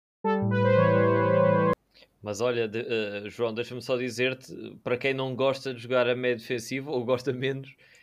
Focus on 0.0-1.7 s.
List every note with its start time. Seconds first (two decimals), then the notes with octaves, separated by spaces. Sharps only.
0.24 G3 A4
0.42 A2
0.51 B4
0.59 A2
0.64 C5
0.77 E3 C#5
0.94 G3
1.12 E3
1.30 G3
1.47 A2